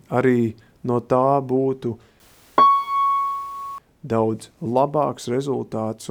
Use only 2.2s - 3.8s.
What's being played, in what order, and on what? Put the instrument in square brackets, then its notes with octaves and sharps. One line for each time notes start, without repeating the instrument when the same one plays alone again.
[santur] C#6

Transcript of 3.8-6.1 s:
daudz labāks rezultāts